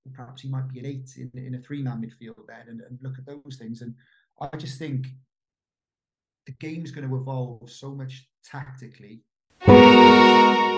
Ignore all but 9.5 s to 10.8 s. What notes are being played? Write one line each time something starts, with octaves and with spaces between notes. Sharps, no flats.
G#3 B3 F#4 A#4 B4 A#5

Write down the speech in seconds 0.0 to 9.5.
Perhaps he might be an eight in, in a three-man midfield then, and, and look at those things. And I just think the game's going to evolve so much tactically